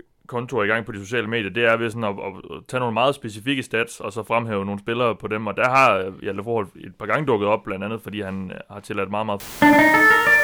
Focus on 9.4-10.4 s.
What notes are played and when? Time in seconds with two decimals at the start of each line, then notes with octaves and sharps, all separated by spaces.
9.62 D4
9.73 D4
9.79 D#4
9.94 A4
10.10 A#4
10.27 D5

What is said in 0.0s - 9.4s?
kontor i gang på de sociale medier, det er ved sådan at, at, tage nogle meget specifikke stats, og så fremhæve nogle spillere på dem, og der har øh, Hjalte Forhold et par gange dukket op, blandt andet fordi han øh, har tilladt meget, meget